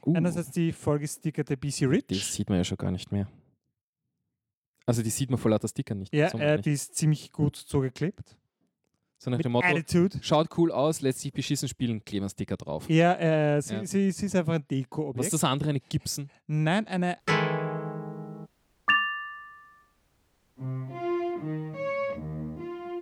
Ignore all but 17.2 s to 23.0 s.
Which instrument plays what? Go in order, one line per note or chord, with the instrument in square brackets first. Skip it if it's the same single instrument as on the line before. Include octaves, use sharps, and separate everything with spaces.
[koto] D#3 E3 G#3 E4 A4
[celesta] D6 A6 F7
[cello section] C3
F4
D#3
C#5
D#2
F4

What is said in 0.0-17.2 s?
uh. Einerseits die vollgestickerte BC Rich. Die sieht man ja schon gar nicht mehr. Also die sieht man vor lauter Stickern nicht. ja, äh, nicht. die ist ziemlich gut zugeklebt. So nach mit dem Motto, Attitude. schaut cool aus, lässt sich beschissen spielen, kleben Sticker drauf. Ja, äh, sie, Ja. Sie, sie ist einfach ein Was Deko-Objekt. ist das andere? Eine Gibson? Nein, eine